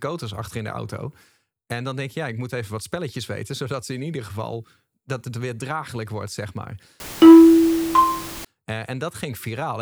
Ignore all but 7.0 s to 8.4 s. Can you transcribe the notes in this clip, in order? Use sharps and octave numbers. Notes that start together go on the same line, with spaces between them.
E4
C6